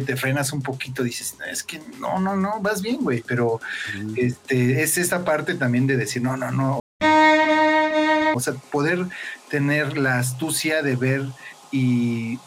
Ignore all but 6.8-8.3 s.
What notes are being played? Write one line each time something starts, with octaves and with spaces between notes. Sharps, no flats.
D#4
D#4
D#4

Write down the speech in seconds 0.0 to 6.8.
te frenas un poquito, dices, es que no, no, no, vas bien, güey, pero este, es esta parte también de decir, no, no, no,